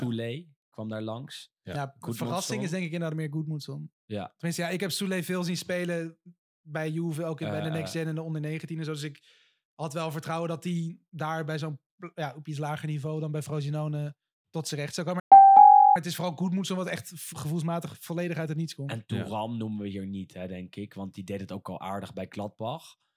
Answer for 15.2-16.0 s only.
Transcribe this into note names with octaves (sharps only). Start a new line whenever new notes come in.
G5
G#5